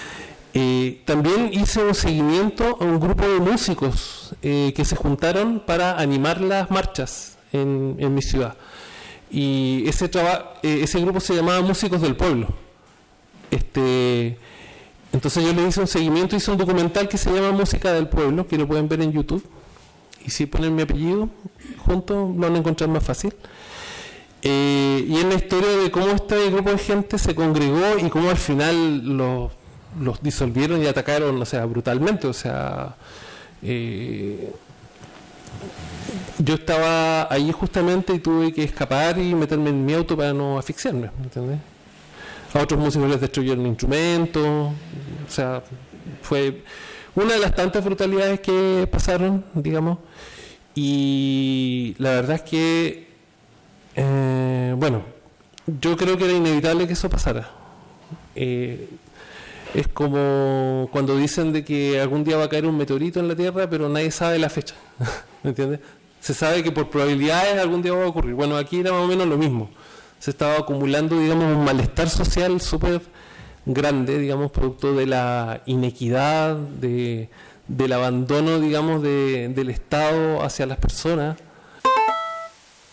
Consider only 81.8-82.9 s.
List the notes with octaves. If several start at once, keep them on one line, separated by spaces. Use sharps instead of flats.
C5
A4
E5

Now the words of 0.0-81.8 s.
Eh, también hice un seguimiento a un grupo de músicos eh, que se juntaron para animar las marchas en, mi ciudad. Y ese, traba- eh, ese grupo se llamaba Músicos del Pueblo. Este, entonces yo le hice un seguimiento, hice un documental que se llama Música del Pueblo, que lo pueden ver en YouTube. Y si ponen mi apellido juntos, lo van a encontrar más fácil. Y es la historia de cómo este grupo de gente se congregó y cómo al final los, los disolvieron y atacaron, o sea, brutalmente. O sea, eh, yo estaba allí justamente y tuve que escapar y meterme en mi auto para no asfixiarme, ¿me ¿entendés? A otros músicos les destruyeron instrumentos, o sea, fue una de las tantas brutalidades que pasaron, digamos, y la verdad es que, eh, bueno, yo creo que era inevitable que eso pasara. Eh, es como cuando dicen de que algún día va a caer un meteorito en la Tierra, pero nadie sabe la fecha. ¿Me entiendes? Se sabe que por probabilidades algún día va a ocurrir. Bueno, aquí era más o menos lo mismo. Se estaba acumulando, digamos, un malestar social súper grande, digamos, producto de la inequidad, de, del abandono, digamos, de- del Estado hacia las personas,